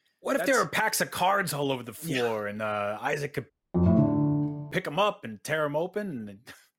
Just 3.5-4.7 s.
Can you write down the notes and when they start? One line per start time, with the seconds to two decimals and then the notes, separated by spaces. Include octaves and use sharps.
3.74 F2
3.86 A2
3.97 D3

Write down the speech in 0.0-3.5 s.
What if there are packs of cards all over the floor and uh, Isaac could